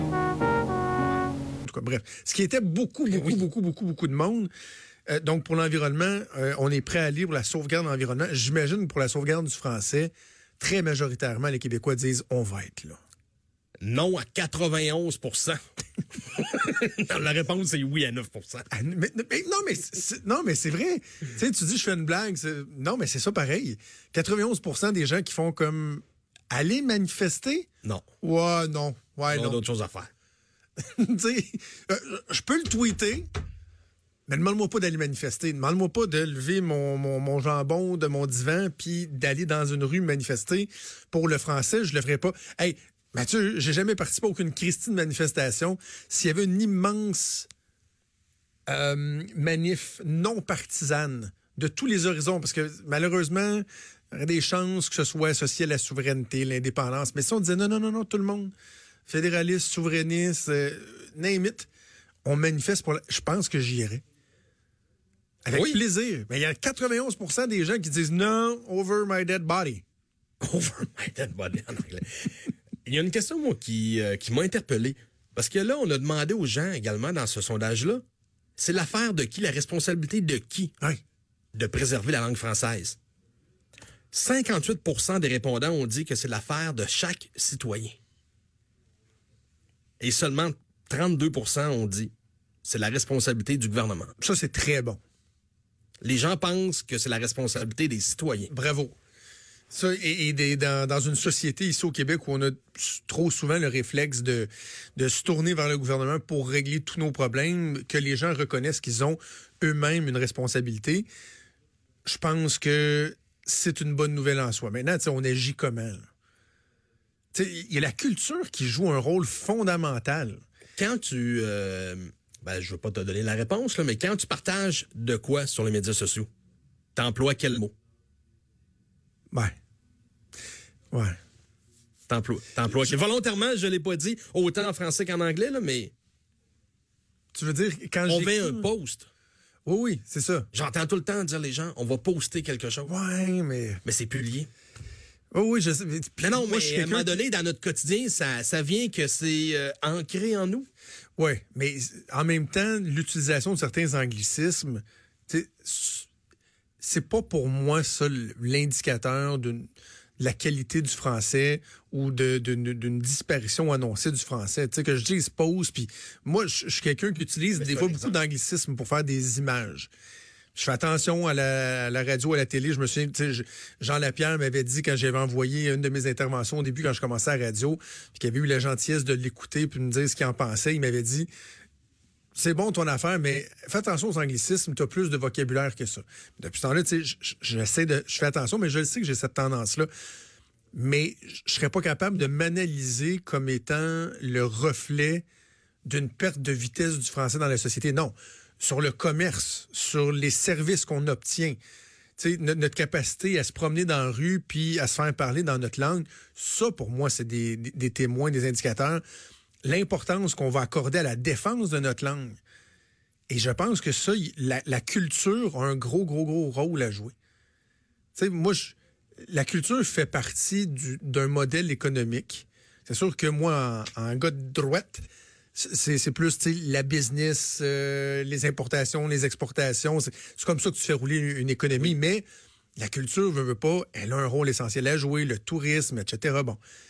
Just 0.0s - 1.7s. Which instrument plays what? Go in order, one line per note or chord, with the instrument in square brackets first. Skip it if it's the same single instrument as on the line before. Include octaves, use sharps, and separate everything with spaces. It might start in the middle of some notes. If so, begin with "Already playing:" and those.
Already playing: [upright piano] F1 D#2 D#3
[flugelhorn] F#4
[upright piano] F1 D#2 D#3 [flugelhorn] A#4
[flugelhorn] F#4
[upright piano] F#1 F#2 C#3